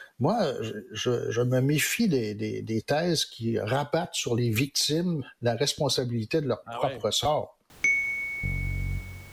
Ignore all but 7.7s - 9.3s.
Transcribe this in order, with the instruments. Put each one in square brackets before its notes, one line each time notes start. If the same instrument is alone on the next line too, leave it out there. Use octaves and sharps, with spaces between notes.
[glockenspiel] C#7
[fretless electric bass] F#1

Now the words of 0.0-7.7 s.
Moi, je, je me méfie des, des, des, thèses qui rabattent sur les victimes la responsabilité de leur ah propre sort.